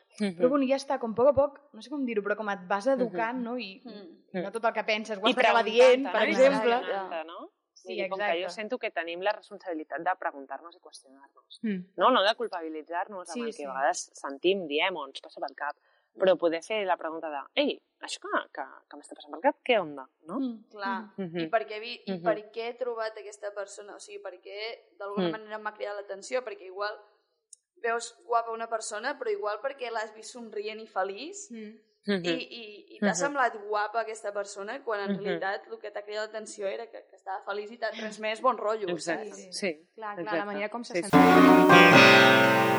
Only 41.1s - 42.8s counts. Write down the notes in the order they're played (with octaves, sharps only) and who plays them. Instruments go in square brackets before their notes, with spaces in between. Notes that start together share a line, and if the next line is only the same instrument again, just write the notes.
[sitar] F2 [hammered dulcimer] D3
[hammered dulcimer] F#4 D#5
F#3
[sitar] G2 F3 [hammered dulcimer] G4 C5 C#5
[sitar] A2 C3 G3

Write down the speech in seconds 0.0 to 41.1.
Mhm. Però bueno, ja està, com a poc a poc, no sé com dir-ho, però com et vas educant, no? I, Mm. i no tot el que penses ho I has d'acabar dient, per no? I exemple. no? Sí, Vull dir, com que exacte. jo sento que tenim la responsabilitat de preguntar-nos i qüestionar-nos. Mm. No, no de culpabilitzar-nos amb Sí, el que sí. a vegades sentim, diem o ens passa pel cap, però poder fer la pregunta de ei, això que, que, que m'està passant pel cap, què onda? No? Mm. Clar. Mhm. I, per què, vi... I Mhm. per què he trobat aquesta persona? O sigui, per què d'alguna Mm. manera m'ha cridat l'atenció? Perquè igual veus guapa una persona, però igual perquè l'has vist somrient i feliç Mm. Mhm. i, i, i t'ha Mhm. semblat guapa aquesta persona quan en Mhm. realitat el que t'ha cridat l'atenció era que, que estava feliç i t'ha- res més bon rotllo, Exacte, saps? sí. Clar, clar, Exacte. la manera com se Sí, sí.